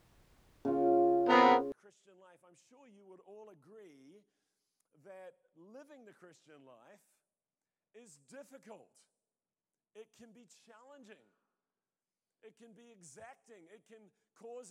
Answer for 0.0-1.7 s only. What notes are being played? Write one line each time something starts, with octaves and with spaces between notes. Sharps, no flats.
C#3 F4
B3 C4 A#4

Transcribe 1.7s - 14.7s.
Christian life, I'm sure you would all agree that living the Christian life is difficult. It can be challenging. It can be exacting. It can cause